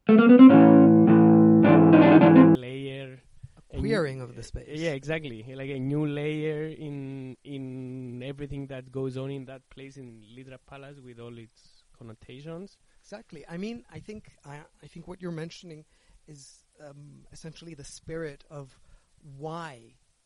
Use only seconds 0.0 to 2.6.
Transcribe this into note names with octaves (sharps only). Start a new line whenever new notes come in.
A3
A#3
B3
C4
A2 E3 C#4
A2 E3
G#2 E3 D4
D#4
D4
D#4
G#2 E3 D4
C4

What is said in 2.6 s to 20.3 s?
layer Queering of the space. Yeah, exactly. Like a new layer in in everything that goes on in that place in Ledra Palace with all its connotations. Exactly. I mean, I think I, I think what you're mentioning is um, essentially the spirit of why